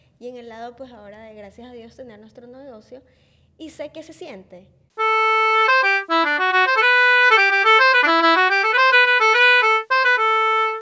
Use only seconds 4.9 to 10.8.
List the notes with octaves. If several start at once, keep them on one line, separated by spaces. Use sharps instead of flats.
A4
C5
G4
E4
D4
F#4
F#4
C5
A4
B4
A4
G4
G4
A4
C5
B4
D4
E4
E4
F#4
G4
A4
B4
C5
B4
B4
A4
B4
A4
C5
B4
A4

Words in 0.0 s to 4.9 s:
y en el lado, pues ahora de, gracias a Dios, tener nuestro negocio. Y sé que se siente,